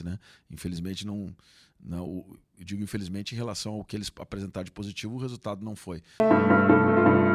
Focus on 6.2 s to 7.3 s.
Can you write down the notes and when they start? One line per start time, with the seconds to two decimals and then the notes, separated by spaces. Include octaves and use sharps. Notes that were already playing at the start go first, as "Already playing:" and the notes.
Already playing: A3 E5
6.31 G2
6.50 G2
6.69 G2 A4
6.87 A3
6.97 F4
7.06 G2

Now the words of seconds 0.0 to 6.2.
Né? Infelizmente, não, não. Eu digo infelizmente em relação ao que eles apresentaram de positivo, o resultado não foi.